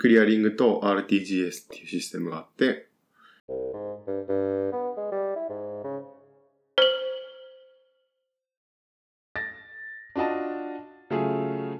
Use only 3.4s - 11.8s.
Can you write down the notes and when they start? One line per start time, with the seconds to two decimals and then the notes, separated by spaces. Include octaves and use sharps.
3.49 C2
3.73 G#2
4.07 G2
4.29 G2
4.72 B3
4.97 G#3
5.12 G3
5.36 E4
5.50 G#2
5.84 C#3
6.78 C5 F#7
9.36 A6 A#6
10.15 D4 F4 F#4 D#5 A5
11.10 C#3 F#3 A3 F4 G#4